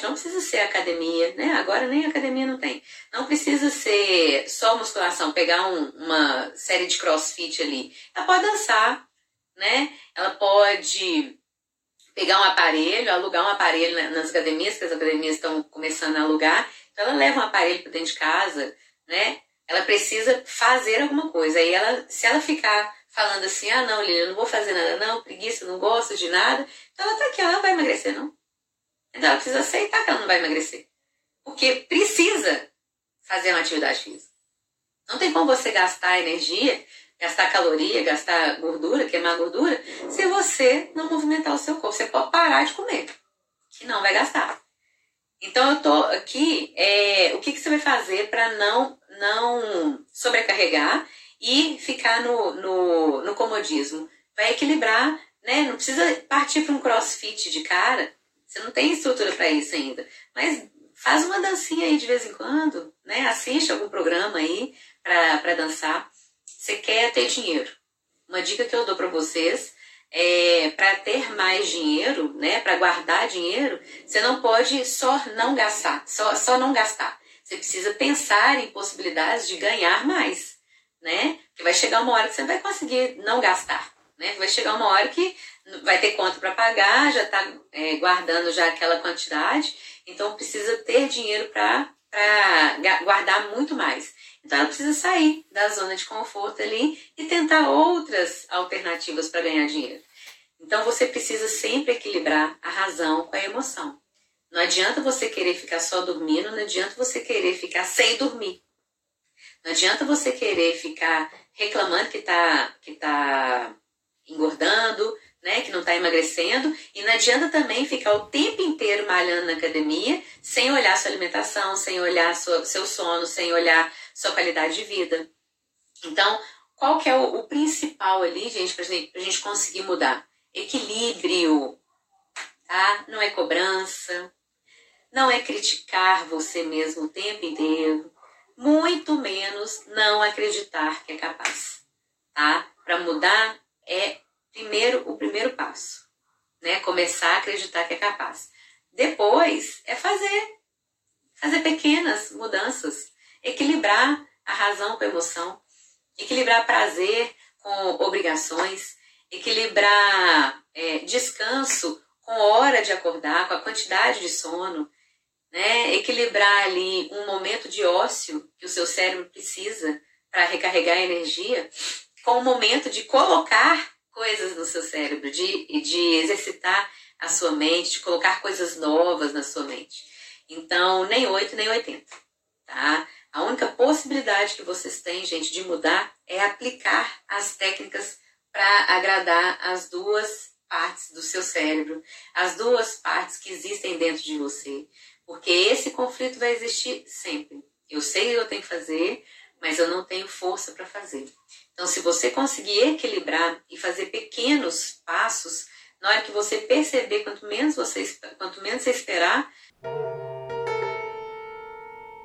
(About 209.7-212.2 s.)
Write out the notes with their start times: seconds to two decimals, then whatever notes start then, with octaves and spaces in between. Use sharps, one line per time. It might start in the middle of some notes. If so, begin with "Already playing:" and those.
209.84 C3 A#4
209.93 D3
210.04 C3
210.17 C3
210.50 A#4
210.67 A4
210.82 A4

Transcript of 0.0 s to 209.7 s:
Não precisa ser academia, né? Agora nem academia não tem. Não precisa ser só musculação, pegar um, uma série de crossfit ali. Ela pode dançar, né? Ela pode pegar um aparelho, alugar um aparelho nas academias, que as academias estão começando a alugar. Então ela leva um aparelho para dentro de casa, né? Ela precisa fazer alguma coisa. Aí ela, se ela ficar falando assim, ah não, Lilian, não vou fazer nada não, preguiça, não gosto de nada, então ela tá aqui, ela não vai emagrecer não. Então ela precisa aceitar que ela não vai emagrecer. Porque precisa fazer uma atividade física. Não tem como você gastar energia, gastar caloria, gastar gordura, queimar gordura, se você não movimentar o seu corpo. Você pode parar de comer, que não vai gastar. Então eu tô aqui, é, o que, que você vai fazer para não não sobrecarregar e ficar no, no, no comodismo. Vai equilibrar, né? Não precisa partir para um crossfit de cara. Você não tem estrutura para isso ainda. Mas faz uma dancinha aí de vez em quando, né? Assiste algum programa aí para dançar. Você quer ter dinheiro. Uma dica que eu dou para vocês é para ter mais dinheiro, né? Para guardar dinheiro, você não pode só não gastar, só, só não gastar. Você precisa pensar em possibilidades de ganhar mais, né? Porque vai chegar uma hora que você vai conseguir não gastar, né? Vai chegar uma hora que vai ter conta para pagar, já está é, guardando já aquela quantidade, então precisa ter dinheiro para guardar muito mais. Então ela precisa sair da zona de conforto ali e tentar outras alternativas para ganhar dinheiro. Então você precisa sempre equilibrar a razão com a emoção. Não adianta você querer ficar só dormindo, não adianta você querer ficar sem dormir. Não adianta você querer ficar reclamando que está que tá engordando, né, que não está emagrecendo, e não adianta também ficar o tempo inteiro malhando na academia sem olhar sua alimentação, sem olhar sua, seu sono, sem olhar sua qualidade de vida. Então, qual que é o, o principal ali, gente, para a gente conseguir mudar? Equilíbrio, tá? Não é cobrança, não é criticar você mesmo o tempo inteiro, muito menos não acreditar que é capaz, tá? Para mudar é primeiro o primeiro passo, né? Começar a acreditar que é capaz. Depois é fazer, fazer pequenas mudanças, equilibrar a razão com a emoção, equilibrar prazer com obrigações, equilibrar é, descanso com hora de acordar, com a quantidade de sono, né? Equilibrar ali um momento de ócio que o seu cérebro precisa para recarregar a energia, com o momento de colocar coisas no seu cérebro, de, de exercitar a sua mente, de colocar coisas novas na sua mente. Então, nem 8 nem 80, tá? A única possibilidade que vocês têm, gente, de mudar é aplicar as técnicas para agradar as duas partes do seu cérebro, as duas partes que existem dentro de você. Porque esse conflito vai existir sempre. Eu sei o que eu tenho que fazer, mas eu não tenho força para fazer. Então, se você conseguir equilibrar e fazer pequenos passos, na hora que você perceber, quanto menos você, quanto menos você esperar,